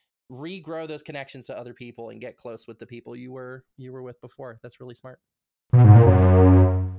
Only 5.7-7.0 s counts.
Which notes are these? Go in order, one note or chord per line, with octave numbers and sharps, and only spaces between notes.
B2
G#2
A#2
F#2
F#2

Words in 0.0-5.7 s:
Regrow those connections to other people and get close with the people you were you were with before. That's really smart.